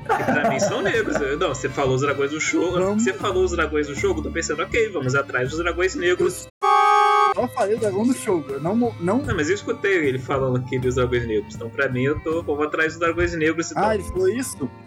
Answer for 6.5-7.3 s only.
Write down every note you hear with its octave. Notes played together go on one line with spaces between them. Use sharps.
G4 G#4 C#6